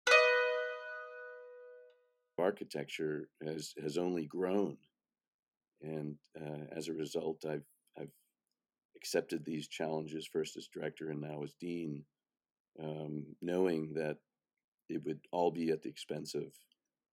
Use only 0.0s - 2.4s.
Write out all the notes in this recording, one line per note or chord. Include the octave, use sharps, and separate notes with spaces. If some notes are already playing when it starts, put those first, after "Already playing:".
B4 D#5